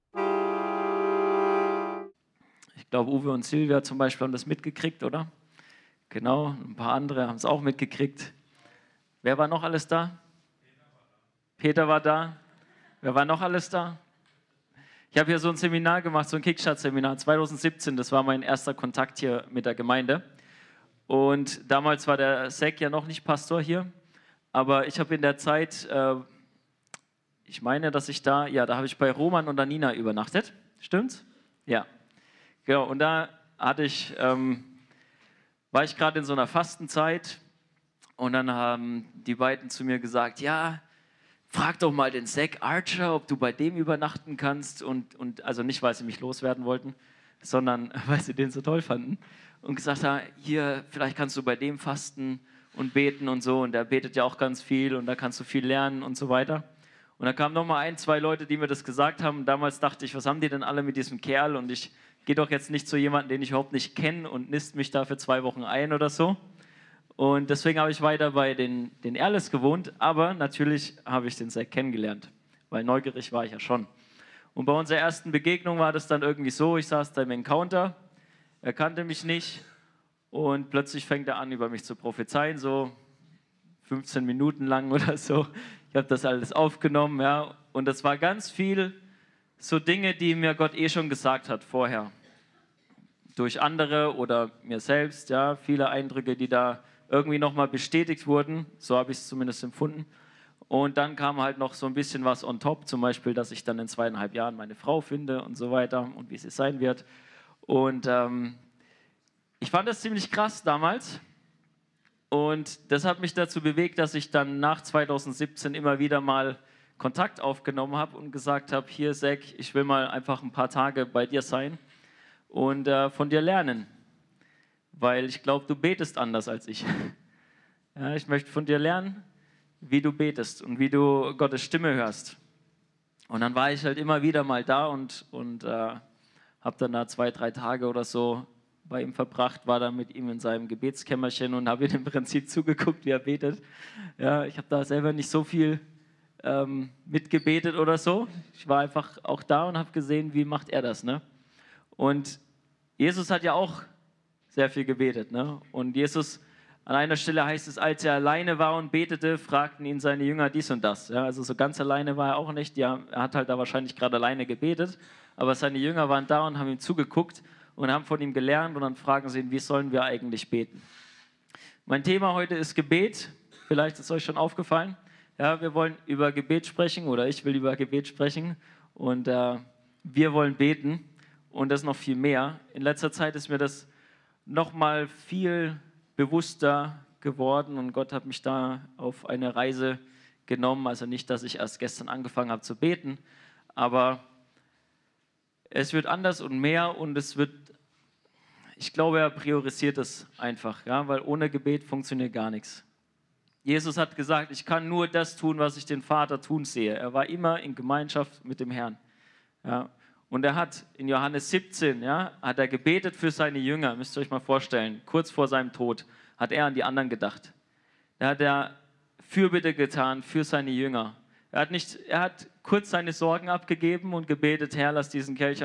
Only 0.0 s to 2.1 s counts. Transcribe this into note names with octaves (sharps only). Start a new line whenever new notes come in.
G3 E4 F4 G4 G#4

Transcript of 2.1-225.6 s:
Ich glaube, Uwe und Silvia zum Beispiel haben das mitgekriegt, oder? Genau, ein paar andere haben es auch mitgekriegt. Wer war noch alles da? Peter war da. Wer war noch alles da? Ich habe hier so ein Seminar gemacht, so ein Kickstart-Seminar 2017. Das war mein erster Kontakt hier mit der Gemeinde. Und damals war der Zack ja noch nicht Pastor hier. Aber ich habe in der Zeit, äh, ich meine, dass ich da, ja, da habe ich bei Roman und Anina übernachtet. Stimmt's? Ja. Genau, und da hatte ich, ähm, war ich gerade in so einer Fastenzeit und dann haben die beiden zu mir gesagt, ja, frag doch mal den Zack Archer, ob du bei dem übernachten kannst. Und, und also nicht, weil sie mich loswerden wollten, sondern weil sie den so toll fanden. Und gesagt haben, hier, vielleicht kannst du bei dem fasten und beten und so. Und der betet ja auch ganz viel und da kannst du viel lernen und so weiter. Und da kamen noch mal ein, zwei Leute, die mir das gesagt haben. damals dachte ich, was haben die denn alle mit diesem Kerl? Und ich gehe doch jetzt nicht zu jemandem, den ich überhaupt nicht kenne und nisst mich da für zwei Wochen ein oder so. Und deswegen habe ich weiter bei den, den Erles gewohnt, aber natürlich habe ich den Zack kennengelernt, weil neugierig war ich ja schon. Und bei unserer ersten Begegnung war das dann irgendwie so, ich saß da im Encounter, er kannte mich nicht und plötzlich fängt er an, über mich zu prophezeien, so 15 Minuten lang oder so. Ich habe das alles aufgenommen, ja, und das war ganz viel so Dinge, die mir Gott eh schon gesagt hat vorher. Durch andere oder mir selbst, ja, viele Eindrücke, die da irgendwie nochmal bestätigt wurden, so habe ich es zumindest empfunden. Und dann kam halt noch so ein bisschen was on top, zum Beispiel, dass ich dann in zweieinhalb Jahren meine Frau finde und so weiter und wie sie sein wird. Und ähm, ich fand das ziemlich krass damals. Und das hat mich dazu bewegt, dass ich dann nach 2017 immer wieder mal Kontakt aufgenommen habe und gesagt habe, hier Zack, ich will mal einfach ein paar Tage bei dir sein und äh, von dir lernen, weil ich glaube, du betest anders als ich. Ja, ich möchte von dir lernen, wie du betest und wie du Gottes Stimme hörst. Und dann war ich halt immer wieder mal da und, und äh, habe dann da zwei, drei Tage oder so bei ihm verbracht, war dann mit ihm in seinem Gebetskämmerchen und habe ihm im Prinzip zugeguckt, wie er betet. Ja, ich habe da selber nicht so viel ähm, mitgebetet oder so. Ich war einfach auch da und habe gesehen, wie macht er das. Ne? Und Jesus hat ja auch sehr viel gebetet. Ne? Und Jesus, an einer Stelle heißt es, als er alleine war und betete, fragten ihn seine Jünger dies und das. Ja, also so ganz alleine war er auch nicht. Ja, er hat halt da wahrscheinlich gerade alleine gebetet, aber seine Jünger waren da und haben ihm zugeguckt und haben von ihm gelernt und dann fragen sie ihn, wie sollen wir eigentlich beten? Mein Thema heute ist Gebet. Vielleicht ist euch schon aufgefallen. Ja, wir wollen über Gebet sprechen oder ich will über Gebet sprechen und äh, wir wollen beten und das noch viel mehr. In letzter Zeit ist mir das noch mal viel bewusster geworden und Gott hat mich da auf eine Reise genommen. Also nicht, dass ich erst gestern angefangen habe zu beten, aber es wird anders und mehr und es wird, ich glaube, er priorisiert es einfach, ja, weil ohne Gebet funktioniert gar nichts. Jesus hat gesagt, ich kann nur das tun, was ich den Vater tun sehe. Er war immer in Gemeinschaft mit dem Herrn. Ja. Und er hat in Johannes 17, ja, hat er gebetet für seine Jünger, müsst ihr euch mal vorstellen, kurz vor seinem Tod hat er an die anderen gedacht. Da hat er Fürbitte getan für seine Jünger. Er hat, nicht, er hat kurz seine Sorgen abgegeben und gebetet, Herr, lass diesen Kelch